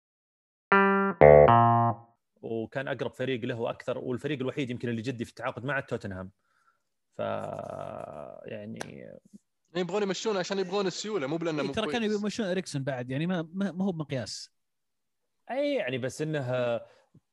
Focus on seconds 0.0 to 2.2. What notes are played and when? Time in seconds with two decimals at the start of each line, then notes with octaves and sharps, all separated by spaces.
0.72 G3
1.21 D2
1.48 A#2